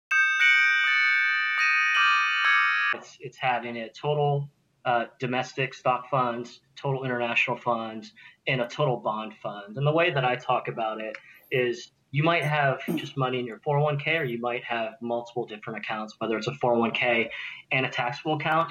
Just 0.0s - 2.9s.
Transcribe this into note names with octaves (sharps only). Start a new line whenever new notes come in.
D#6 G6 C#7 E7
F#6 A#6 C#7 D7 F#7
D#6 A6
D#6 A#6 D#7 E7
D6 F6 G6 A6 D#7 F#7
D6 E6 G#6 C#7